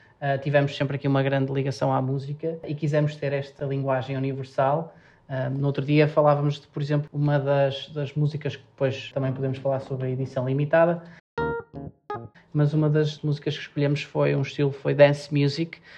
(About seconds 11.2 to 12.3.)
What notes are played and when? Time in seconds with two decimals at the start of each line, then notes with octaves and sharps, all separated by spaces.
11.38 D#2 C#3 A#4
11.74 D#2 C#3
12.10 G#4
12.14 A#2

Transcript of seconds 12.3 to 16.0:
mas uma das músicas que escolhemos foi um estilo foi dance music